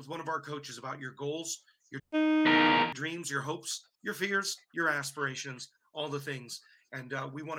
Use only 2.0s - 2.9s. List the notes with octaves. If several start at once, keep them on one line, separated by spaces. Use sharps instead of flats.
D#4
E2 A#4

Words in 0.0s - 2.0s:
with one of our coaches about your goals, your